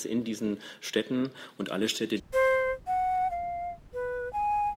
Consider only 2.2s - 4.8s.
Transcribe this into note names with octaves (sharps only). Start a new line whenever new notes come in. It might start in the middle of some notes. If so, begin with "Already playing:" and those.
C5
F#5
F5
B4
G#5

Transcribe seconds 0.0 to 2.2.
in diesen Städten. Und alle Städte,